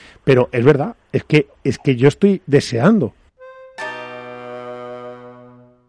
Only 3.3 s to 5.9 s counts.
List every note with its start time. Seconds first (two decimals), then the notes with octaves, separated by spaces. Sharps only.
3.40 C5
3.78 B2 D#4 G4 A5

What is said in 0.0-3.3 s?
pero es verdad, es que es que yo estoy deseando